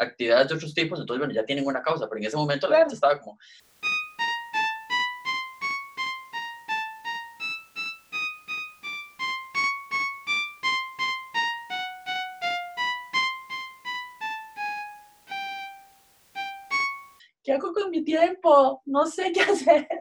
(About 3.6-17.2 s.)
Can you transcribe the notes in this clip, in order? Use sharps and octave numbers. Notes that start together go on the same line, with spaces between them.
D#6
A#5
A5
B5
C6
C#6
C6
A#5
A5
A#5
E6
E6
D#6
D#6
D6
C6
C#6
C#6
D6
C6
C6
A#5
F#5
F#5
F5
B5
C6
C6
B5
A5
G#5
G5
G5
C#6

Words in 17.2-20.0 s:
¿qué hago con mi tiempo? No sé qué hacer.